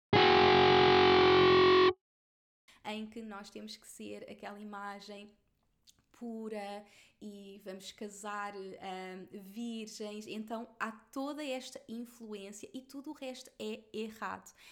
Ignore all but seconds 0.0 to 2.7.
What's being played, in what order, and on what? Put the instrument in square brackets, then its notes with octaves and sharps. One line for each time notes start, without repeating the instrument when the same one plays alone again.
[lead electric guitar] F#4 G#4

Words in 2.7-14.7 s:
em que nós temos que ser aquela imagem pura e vamos casar um, virgens. Então há toda esta influência e tudo o resto é errado.